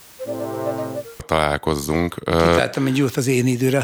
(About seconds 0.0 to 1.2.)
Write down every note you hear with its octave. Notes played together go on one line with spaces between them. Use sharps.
C5
A2 C3 D5
D5
C5
D5
D#5
D5
A#4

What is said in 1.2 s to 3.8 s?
találkozzunk. Kitáltam egy jót az én időre, a